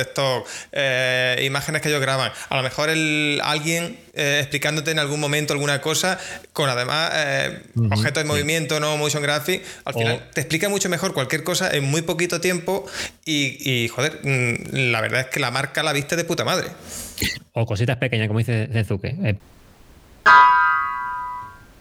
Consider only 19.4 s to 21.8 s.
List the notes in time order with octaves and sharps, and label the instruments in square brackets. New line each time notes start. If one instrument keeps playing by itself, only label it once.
[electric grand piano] B5 C#6 D#6 F6 G6 G#6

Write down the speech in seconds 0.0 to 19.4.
stock, eh, imágenes que ellos graban. A lo mejor el, alguien eh, explicándote en algún momento alguna cosa, con además eh, objetos de movimiento, ¿no? Motion graphic. Al final te explica mucho mejor cualquier cosa en muy poquito tiempo y, joder, mm, la verdad es que la marca la viste de puta madre. O cositas pequeñas, como dice Zenzuke.